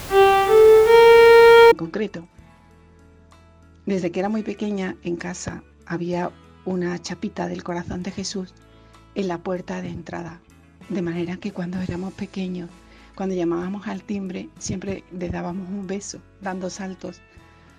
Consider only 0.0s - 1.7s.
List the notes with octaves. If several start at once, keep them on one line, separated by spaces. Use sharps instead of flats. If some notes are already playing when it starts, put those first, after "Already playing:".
G4
A4
A#4